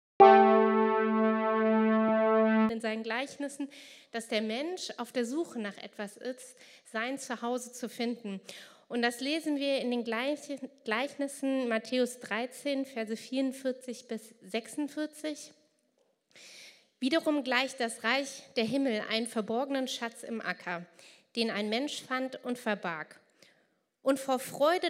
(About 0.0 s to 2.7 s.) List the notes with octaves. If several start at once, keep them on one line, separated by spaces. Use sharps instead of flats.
A3 G4